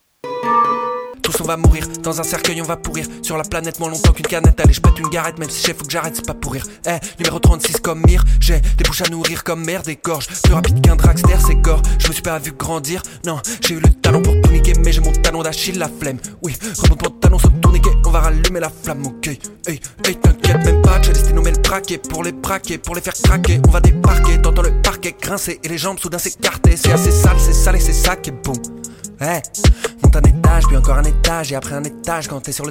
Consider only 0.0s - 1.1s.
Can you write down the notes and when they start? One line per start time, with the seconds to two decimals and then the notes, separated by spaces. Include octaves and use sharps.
0.24 B4
0.43 A#3 A4
0.64 B4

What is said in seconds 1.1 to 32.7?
Tous on va mourir, dans un cercueil on va pourrir. Sur la planète, moins longtemps qu'une canette. Allez, je pète une garette, même si chef faut que j'arrête, c'est pas pour rire. Eh, numéro 36 comme Mire, j'ai des bouches à nourrir comme mer, des gorges. Plus rapide qu'un dragster, c'est corps. Je me suis pas vu grandir, non, j'ai eu le talent pour mais j'ai mon talon d'Achille, la flemme. Oui, remonte mon talon sur tourniquet, on va rallumer la flamme, ok. Hey, hey, t'inquiète même pas, j'ai laissé nommer le braquet pour les braquer, pour les faire craquer. On va débarquer, t'entends le parquet grincer et les jambes soudain s'écarter. C'est assez sale, c'est sale et c'est ça qui est bon. Eh, monte un étage, puis encore un étage, et après un étage, quand t'es sur le